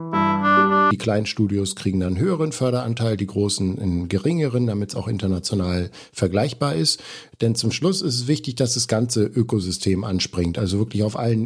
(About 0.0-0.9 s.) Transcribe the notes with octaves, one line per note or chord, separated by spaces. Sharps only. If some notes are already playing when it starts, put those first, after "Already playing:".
Already playing: E3
G2 E4
D4
G3
D4